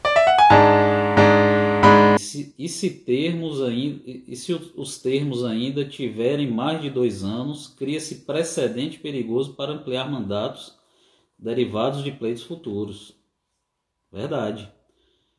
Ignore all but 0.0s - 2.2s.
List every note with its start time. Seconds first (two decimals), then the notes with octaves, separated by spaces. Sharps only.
0.05 D5
0.16 E5
0.27 F#5
0.38 G#5
0.50 G#2 G#3 D4 A5
1.17 G#2 G#3 D4
1.83 G#2 G#3 D4 B5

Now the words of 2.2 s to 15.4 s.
se, e se termos ainda, e se os termos ainda tiverem mais de dois anos, cria-se precedente perigoso para ampliar mandatos derivados de pleitos futuros. Verdade.